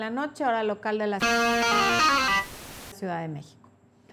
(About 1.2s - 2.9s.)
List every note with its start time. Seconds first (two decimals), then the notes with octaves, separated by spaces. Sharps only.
1.22 A#3
1.62 A#4
1.71 G#4
1.80 G4
1.89 F4
1.99 D#4
2.09 C#4
2.18 C4
2.28 G3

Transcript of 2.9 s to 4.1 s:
Ciudad de México.